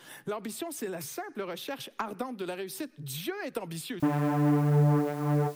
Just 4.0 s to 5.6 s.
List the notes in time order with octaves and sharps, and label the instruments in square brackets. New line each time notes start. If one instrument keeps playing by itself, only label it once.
[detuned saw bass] D3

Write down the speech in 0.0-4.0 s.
L'ambition, c'est la simple recherche ardente de la réussite. Dieu est ambitieux.